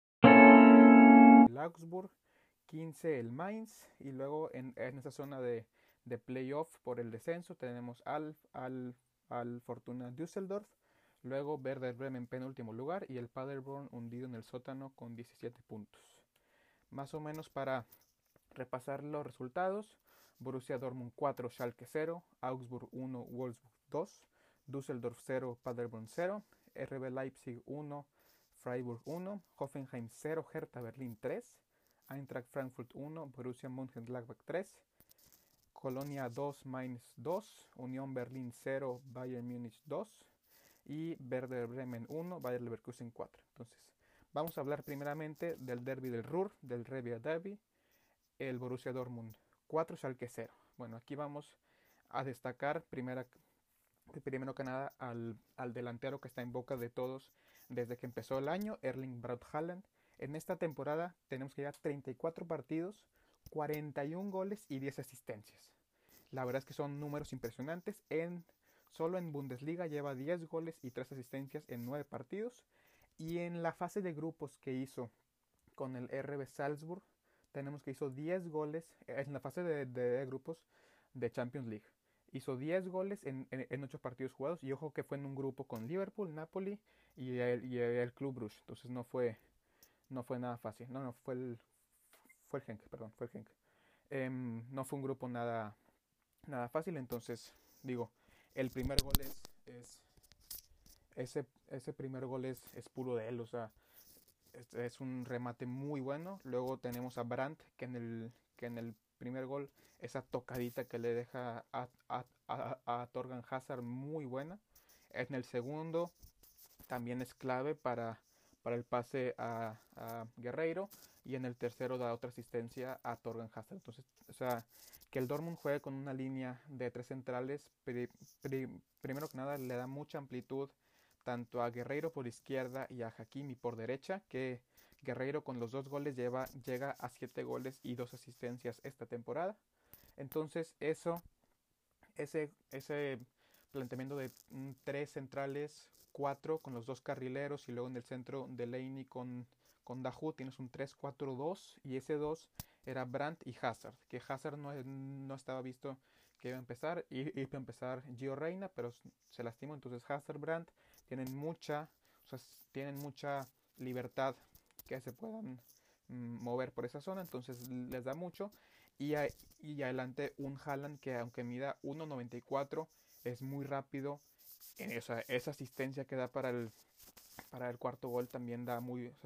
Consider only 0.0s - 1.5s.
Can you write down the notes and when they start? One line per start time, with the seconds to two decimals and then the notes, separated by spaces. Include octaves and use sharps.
0.24 A#3 C4 C#4 E4 A4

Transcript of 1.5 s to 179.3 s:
el Augsburg, 15 el Mainz y luego en, en esa zona de, de playoff por el descenso tenemos al, al, al Fortuna Düsseldorf, Luego Werder Bremen penúltimo lugar y el Paderborn hundido en el sótano con 17 puntos. Más o menos para repasar los resultados. Borussia Dortmund 4, Schalke 0, Augsburg 1, Wolfsburg 2, Düsseldorf 0, Paderborn 0, RB Leipzig 1, Freiburg 1, Hoffenheim 0, Hertha Berlin 3, Eintracht Frankfurt 1, Borussia Mönchengladbach 3, Colonia 2, Mainz 2, Unión Berlin 0, Bayern Múnich 2, y Werder Bremen 1, Bayer Leverkusen 4. Entonces, vamos a hablar primeramente del derby del Ruhr, del Rebia Derby, el Borussia Dortmund 4, Schalke 0. Bueno, aquí vamos a destacar primera, primero que nada al, al, delantero que está en boca de todos desde que empezó el año, Erling Braut Haaland. En esta temporada tenemos que llegar 34 partidos, 41 goles y 10 asistencias. La verdad es que son números impresionantes en Solo en Bundesliga lleva 10 goles y 3 asistencias en 9 partidos. Y en la fase de grupos que hizo con el RB Salzburg, tenemos que hizo 10 goles en la fase de, grupos de Champions League. Hizo 10 goles en, en, 8 partidos jugados y ojo que fue en un grupo con Liverpool, Napoli y el, y el Club Bruges. Entonces no fue, no fue nada fácil. No, no, fue el, fue el Genk, perdón, fue el Genk. Em, no fue un grupo nada, nada fácil. Entonces, digo, el primer gol es, es ese, ese primer gol es, puro de él, o sea, es, es, un remate muy bueno. Luego tenemos a Brandt, que en el, que en el primer gol, esa tocadita que le deja a, a, a, a Torgan Hazard muy buena. En el segundo también es clave para, para el pase a, a, Guerreiro y en el tercero da otra asistencia a Torgan Hazard. Entonces, o sea, que el Dortmund juegue con una línea de tres centrales, primero que nada le da mucha amplitud tanto a Guerreiro por izquierda y a Hakimi por derecha, que Guerreiro con los dos goles lleva, llega a siete goles y dos asistencias esta temporada. Entonces, eso, ese, ese planteamiento de tres centrales, cuatro con los dos carrileros y luego en el centro de Laney con, con Dahu tienes un 3-4-2 y ese 2 era Brandt y Hazard, que Hazard no, no estaba visto que iba a empezar, y iba a empezar Gio Reina, pero se lastimó, entonces Hazard, Brandt tienen mucha, tienen mucha libertad que se puedan mm, mover por esa zona, entonces les da mucho. Y, y adelante un Haaland que aunque mida 1.94 es muy rápido. En esa, esa asistencia que da para el, para el cuarto gol también da muy,